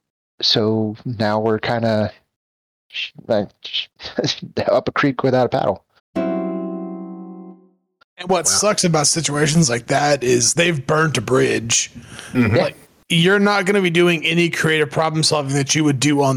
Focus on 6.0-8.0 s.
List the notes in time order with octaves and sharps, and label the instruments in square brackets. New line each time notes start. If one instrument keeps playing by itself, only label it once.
[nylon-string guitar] F#3 G3 C4 C#4 E4 F#4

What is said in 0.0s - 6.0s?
so now we're kind of like, up a creek without a paddle.